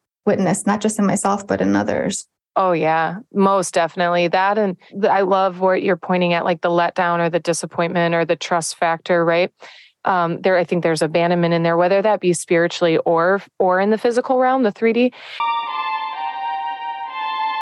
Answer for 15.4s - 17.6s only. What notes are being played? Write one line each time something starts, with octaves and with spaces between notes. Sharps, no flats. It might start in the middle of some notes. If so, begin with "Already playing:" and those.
Already playing: A#5 D6
A5 C6
G5 A#5
A5 C6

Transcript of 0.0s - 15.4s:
witnessed, not just in myself, but in others. Oh yeah, most definitely that, and I love what you're pointing at, like the letdown or the disappointment or the trust factor, right? Um, there, I think there's abandonment in there, whether that be spiritually or or in the physical realm, the 3D,